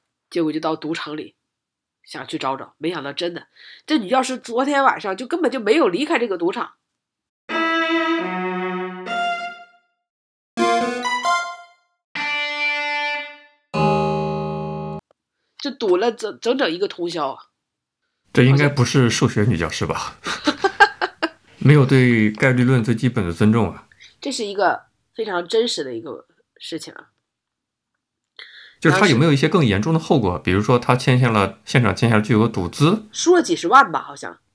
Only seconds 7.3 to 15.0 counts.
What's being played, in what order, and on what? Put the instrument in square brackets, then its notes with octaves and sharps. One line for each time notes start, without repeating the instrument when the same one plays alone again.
[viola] E4
F#3
F5
[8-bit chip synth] A#3 F4
B3
B5 B6
F5 C6
[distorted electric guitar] D4
[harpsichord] D#2 G#3